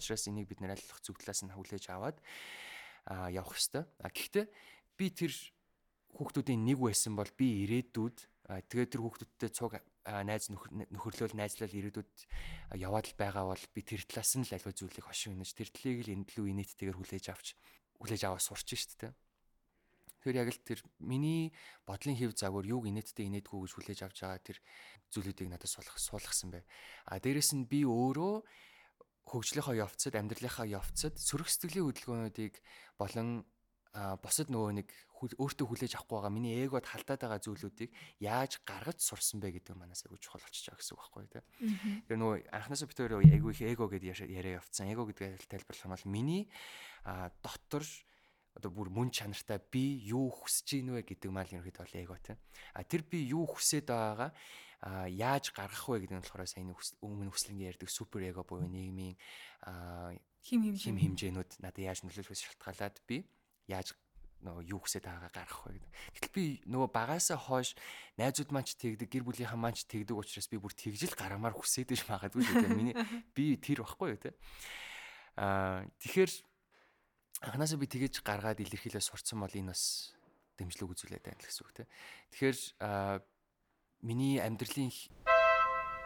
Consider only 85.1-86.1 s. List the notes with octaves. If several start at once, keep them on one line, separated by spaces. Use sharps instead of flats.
C5 E5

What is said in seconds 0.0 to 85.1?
учраас энийг бид нэр алилах зүг талаас нь хүлээж аваад явах ёстой. Гэхдээ би тэр хүүхдүүдийн нэг байсан бол би ирээдүйд тэгээд тэр хүүхдүүдтэй цуг найз нөхөрлөл найзлал ирээдүйд яваад л байгаа бол би тэр талаас нь л аливаа зүйлийг хошигнож тэр тлийг л төлөв инээдтэйгээр хүлээж авч хүлээж аваа сурч штэ Тэгэхээр яг л тэр миний бодлын хэв загвар юуг инээдтэй инээдгүй гэж хүлээж авч байгаа тэр зүйлүүдийг надад суулгах суулгасан бай. А дээрэс нь би өөрөө хөгжлийнхаа явцад амьдралынхаа явцад сөрөг сэтгэлийн хөдөлгөөнүүдийг болон босод нөгөө нэг өөртөө хүлээж авахгүй байгаа миний эгод халдаад байгаа зүйлүүдийг яаж гаргаж сурсан бэ гэдэг манаас айгүй чухал болчихж байгаа гэсэн үг байхгүй тий. Тэр нөгөө анхнаасаа өөрөө айгүй их эго гэдээ яриа явцсан. Эго гэдгээ тайлбарлах юм бол миний дотор одоо бүр мөн чанартай би юу хүсэж ийн вэ гэдэг мал ерөөд бол эго тий. А тэр би юу хүсээд байгаагаа яаж гаргах вэ гэдэг нь болохоор сайн өмнө хүслэнгийн ярьдаг супер эго буюу нийгмийн хим хим химжээнүүд надад яаж нөлөөлөхөөс шалтгаалаад би яаж нөгөө юу хүсэж байгаагаа гаргах вэ гэдэг. Гэтэл би нөгөө багаасаа хойш найзууд маань ч тэгдэг, гэр бүлийнхаа маань ч тэгдэг учраас би бүр тэгжил гаргамаар хүсээд биш магадгүй шүү дээ. Миний би тэр баггүй юу те. Аа тэгэхээр анханасаа би тэгэж гаргаад илэрхийлээ сурцсан бол энэ бас дэмжлэг үзүүлээд байна гэсэн үг тийм. Тэгэхээр миний амьдралын